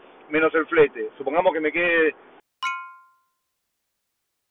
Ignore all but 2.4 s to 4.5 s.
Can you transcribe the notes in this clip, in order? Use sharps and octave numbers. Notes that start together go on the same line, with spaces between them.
C6 F6 C#7 D#7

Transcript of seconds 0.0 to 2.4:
menos el flete. Supongamos que me quede